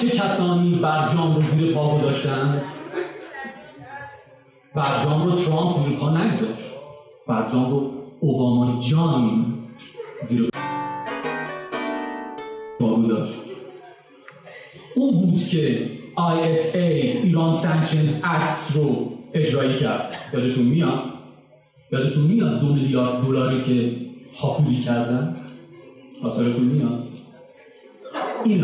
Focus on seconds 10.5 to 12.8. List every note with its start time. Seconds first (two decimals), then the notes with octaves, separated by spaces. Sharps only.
10.53 A#2 C#3 F#3 D4 C5 A5
11.06 A3 A#3 C#4 G4 G#4 B4
11.23 D#3 B3 C4 G#4 A#4 D#5
11.46 F#4 D5
11.72 A3 B3 D4 D#4 F#4 A#4
12.38 A4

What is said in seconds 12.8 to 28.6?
پا گذاشت. او بود که ISA ایران سانکشنز اکت رو اجرایی کرد. یادتون میاد؟ یادتون میاد دو میلیارد دلاری که هاپولی کردن؟ خاطرتون میاد؟ این